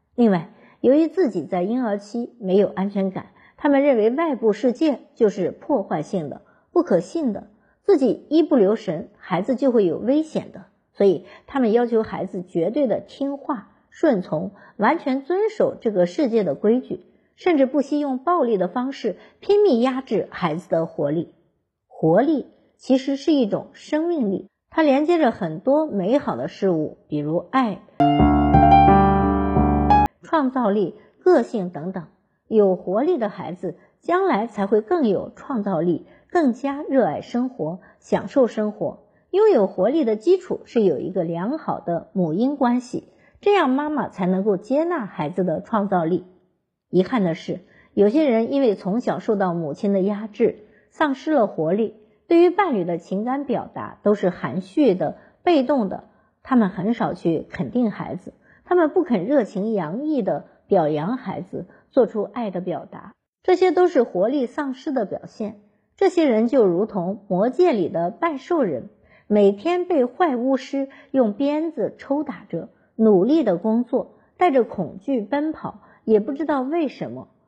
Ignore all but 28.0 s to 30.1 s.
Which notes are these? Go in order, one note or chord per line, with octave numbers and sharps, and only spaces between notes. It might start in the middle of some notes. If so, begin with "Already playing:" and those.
Already playing: D3 F5
D2
D2 G5
F5
G5
G3
D3
D2
G#5